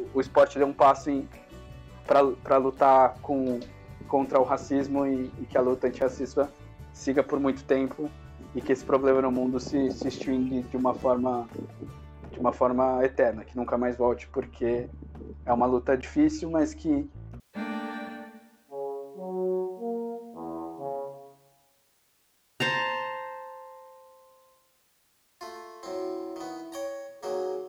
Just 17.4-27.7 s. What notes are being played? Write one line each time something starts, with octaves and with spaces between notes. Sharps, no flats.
A3 A#3 D4 D5 G5
C#3
F#3
A#3
E2
C#3
C5 A5 A#5
A3 F4
F#2 C4 E4
D#3 B3
C#5 G5 A#5
D#3 F#3 A#3 G#4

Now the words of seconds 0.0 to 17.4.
o esporte deu um passo para lutar com, contra o racismo e, e que a luta antirracista siga por muito tempo e que esse problema no mundo se, se extingue de uma forma de uma forma eterna, que nunca mais volte, porque é uma luta difícil, mas que